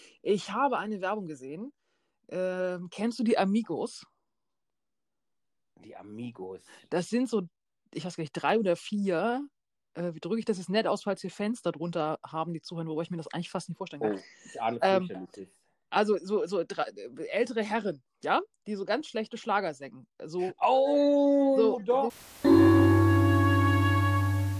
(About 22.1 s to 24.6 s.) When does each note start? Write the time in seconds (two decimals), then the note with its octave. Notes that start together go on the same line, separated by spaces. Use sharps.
22.45 G2 C#4 E4 F#4 C#5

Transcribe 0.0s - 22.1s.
Ich habe eine Werbung gesehen. Ähm, kennst du die Amigos? Die Amigos. Das sind so, ich weiß gar nicht, drei oder vier. Äh, wie drücke ich das jetzt nett aus, falls wir Fenster drunter haben, die zuhören, wobei ich mir das eigentlich fast nicht vorstellen kann. Oh, ich ahne Ähm. Also so, so drei, äh, ältere Herren, ja, die so ganz schlechte Schlager singen. So, Oh, so doch.